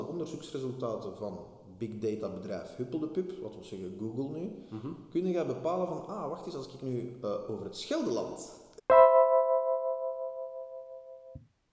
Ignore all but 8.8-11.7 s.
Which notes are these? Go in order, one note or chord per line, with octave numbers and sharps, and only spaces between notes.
C5 E5 B5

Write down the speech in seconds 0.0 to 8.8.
onderzoeksresultaten van big data bedrijf Huppeldepup, wat we zeggen Google nu, kun je bepalen van, ah, wacht eens, als ik nu eh, over het Scheldeland